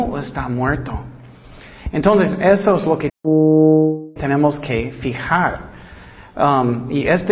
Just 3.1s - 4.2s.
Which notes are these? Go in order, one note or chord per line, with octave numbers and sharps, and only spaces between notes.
D#3